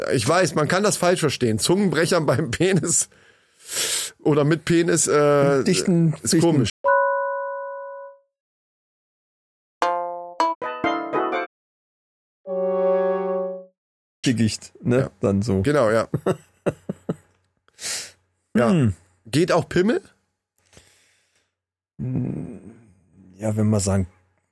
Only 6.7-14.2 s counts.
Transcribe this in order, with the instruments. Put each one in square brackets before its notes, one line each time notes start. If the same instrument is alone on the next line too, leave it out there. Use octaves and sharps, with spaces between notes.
[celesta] C#5 B5 C6 F#6
[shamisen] F3
E4
[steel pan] B4 D#5 A5
D4 E4 A4 D#5 F5 C6
E4 F#4 G#4 A4 B4 D#5
A4 C5 F5 F#5 D6
[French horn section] F#3 G4 C#5